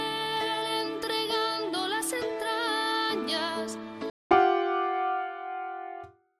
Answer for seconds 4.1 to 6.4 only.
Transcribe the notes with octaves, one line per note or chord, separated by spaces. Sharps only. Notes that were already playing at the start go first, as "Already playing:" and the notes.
F4 G4 F#5 D6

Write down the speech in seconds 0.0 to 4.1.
entregando las entrañas,